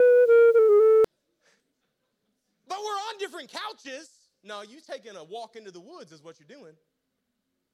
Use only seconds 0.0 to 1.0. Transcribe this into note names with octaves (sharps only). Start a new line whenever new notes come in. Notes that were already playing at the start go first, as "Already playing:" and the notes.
Already playing: B4
A#4
A#4
A4
G#4
A4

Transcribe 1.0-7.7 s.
But we're on different couches. No, you taking a walk into the woods is what you're doing.